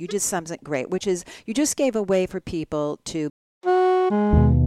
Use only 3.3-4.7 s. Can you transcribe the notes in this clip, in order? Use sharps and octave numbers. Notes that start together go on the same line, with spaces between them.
F#4
G#3
D#2 B2